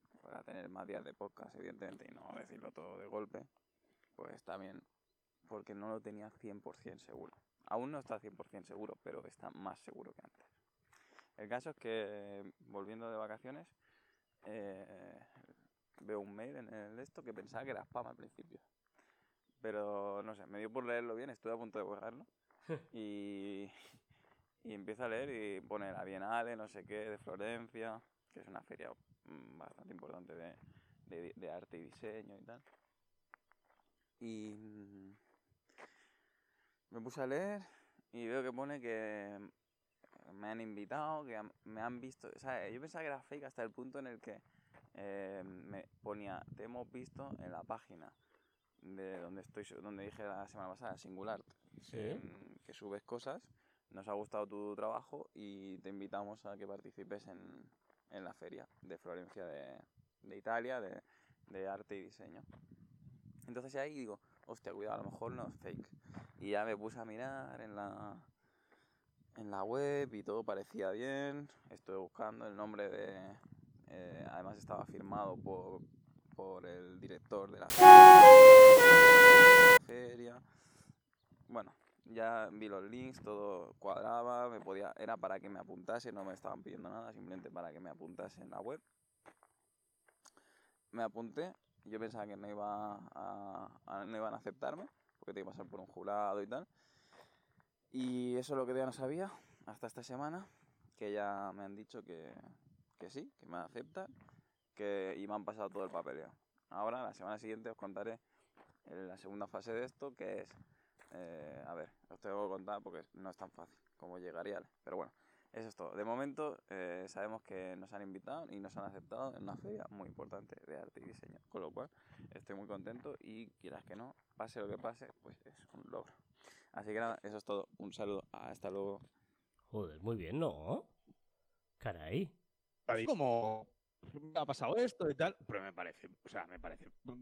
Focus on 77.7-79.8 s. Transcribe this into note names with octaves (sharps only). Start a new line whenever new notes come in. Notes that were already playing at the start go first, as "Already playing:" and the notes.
F#4 G#5
C5
B4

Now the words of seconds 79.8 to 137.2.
feria. Bueno, ya vi los links, todo cuadraba, me podía, era para que me apuntase, no me estaban pidiendo nada, simplemente para que me apuntase en la web. Me apunté, yo pensaba que no, iba a, no iban a aceptarme, porque tenía que pasar por un jurado y tal. Y eso es lo que ya no sabía hasta esta semana, que ya me han dicho que, que sí, que me aceptan, que, y me han pasado todo el papeleo. Ahora, la semana siguiente, os contaré la segunda fase de esto, que es, eh, a ver, os tengo que contar porque no es tan fácil como llegaría, pero bueno, eso es todo. De momento eh, sabemos que nos han invitado y nos han aceptado en una feria muy importante de arte y diseño, con lo cual estoy muy contento y quieras que no, pase lo que pase, pues es un logro. Así que nada, eso es todo. Un saludo, hasta luego. Joder, muy bien, ¿no? Caray. Como me ha pasado esto y tal, pero me parece, o sea, me parece